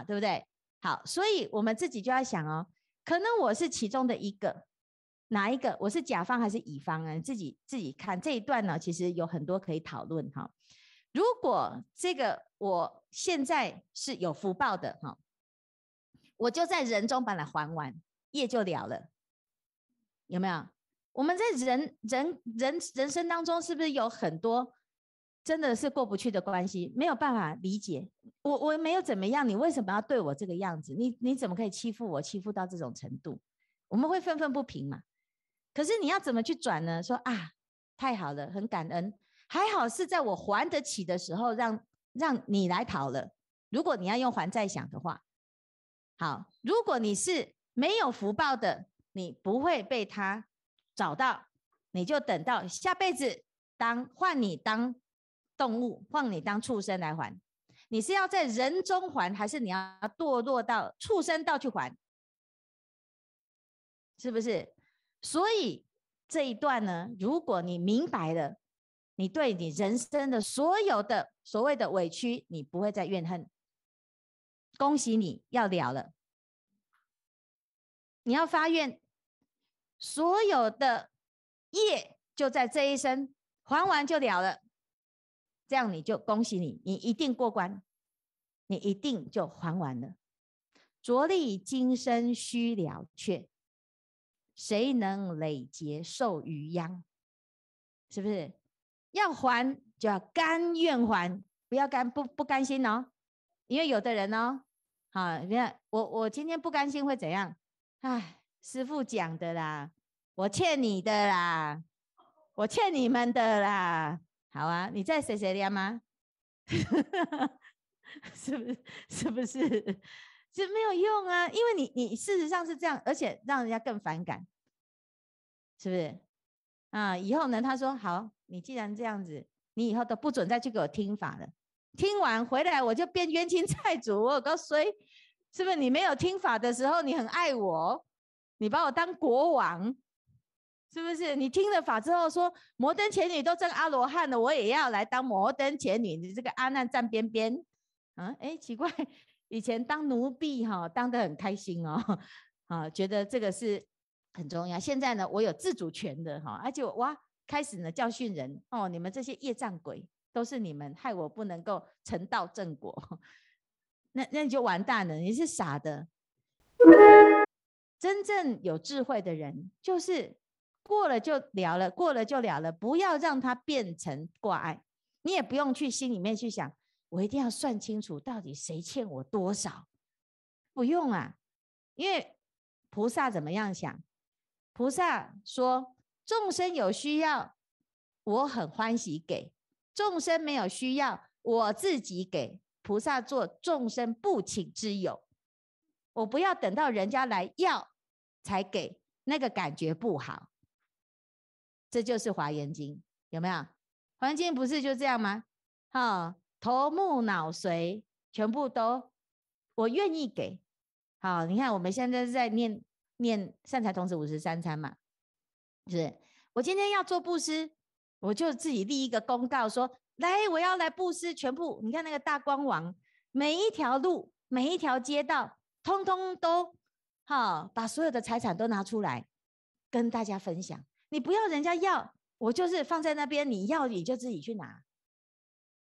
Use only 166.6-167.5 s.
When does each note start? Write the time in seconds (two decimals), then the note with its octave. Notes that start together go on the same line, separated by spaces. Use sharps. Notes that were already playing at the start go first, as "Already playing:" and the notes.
166.80 B4
166.85 E4
166.91 D#5
166.96 G#4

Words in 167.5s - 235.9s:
真正有智慧的人就是。过了就了了，过了就了了，不要让它变成挂碍。你也不用去心里面去想，我一定要算清楚到底谁欠我多少。不用啊，因为菩萨怎么样想？菩萨说：众生有需要，我很欢喜给；众生没有需要，我自己给。菩萨做众生不请之友，我不要等到人家来要才给，那个感觉不好。这就是华严经，有没有？华严经不是就这样吗？哈，头目脑髓全部都我愿意给。好，你看我们现在是在念念善财童子五十三餐嘛，是我今天要做布施，我就自己立一个公告说，来，我要来布施，全部你看那个大光王，每一条路，每一条街道，通通都好，把所有的财产都拿出来跟大家分享。你不要人家要，我就是放在那边，你要你就自己去拿，